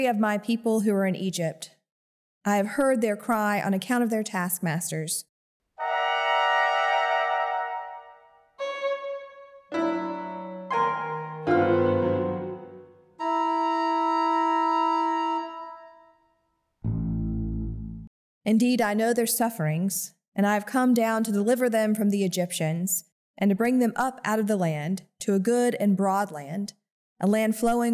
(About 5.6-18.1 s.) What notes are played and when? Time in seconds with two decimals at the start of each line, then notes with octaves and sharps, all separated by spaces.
5.79 A#4 D5 E5 F#5 G5 A#5
8.59 C#5
9.72 F#3 D4 E4
10.71 D#3 A#4 G#5 C6
11.47 G2 D3 B3 F4 C5 F6
12.02 F#3
13.20 E4 A#5
16.84 A1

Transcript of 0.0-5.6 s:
of my people who are in Egypt. I have heard their cry on account of their taskmasters.